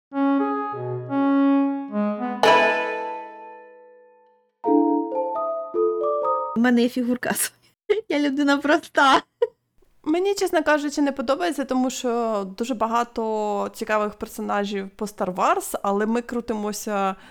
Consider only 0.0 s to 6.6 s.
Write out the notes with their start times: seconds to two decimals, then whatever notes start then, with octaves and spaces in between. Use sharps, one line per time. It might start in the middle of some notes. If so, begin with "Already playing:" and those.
0.14 C#4
0.40 G#4
0.75 B2
1.09 C#4
1.91 G#3
2.20 B3
2.43 G#3 E4 A4 B4
4.64 D4 E4 G#4 A4 F5 A#5
5.12 C5 A5
5.35 E5 D#6
5.74 F4 A4 D#6
6.01 D5 D6
6.22 C5 A#5 D#6